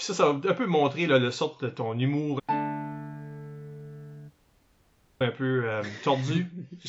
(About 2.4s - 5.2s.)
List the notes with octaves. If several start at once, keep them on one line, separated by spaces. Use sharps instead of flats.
D3 A3 D4 A5